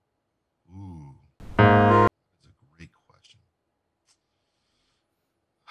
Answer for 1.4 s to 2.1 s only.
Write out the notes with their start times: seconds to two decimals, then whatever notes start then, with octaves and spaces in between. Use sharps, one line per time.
1.59 G#2 A#3
1.89 F4 A#4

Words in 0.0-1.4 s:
Ooh,